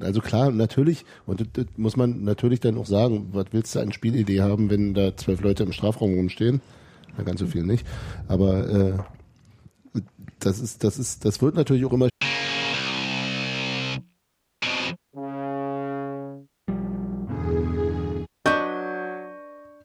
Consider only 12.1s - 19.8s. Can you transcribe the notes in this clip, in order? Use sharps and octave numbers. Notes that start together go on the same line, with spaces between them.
C#3 A#3
C2
F2 B2
C#3
B1 F3 G3
E2 G2 B2 D3 G#4
F#3 D4 B4 D#5 C#6 G6